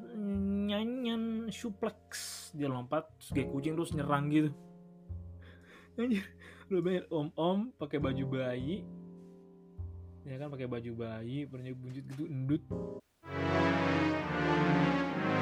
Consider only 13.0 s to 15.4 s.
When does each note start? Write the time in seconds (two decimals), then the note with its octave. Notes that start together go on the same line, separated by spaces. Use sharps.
13.22 F#2 C#3 E3 E4
13.67 D#4
14.13 D#2 D3 F3 D4
14.58 C#4
15.04 G#2 D#3 F#3 C4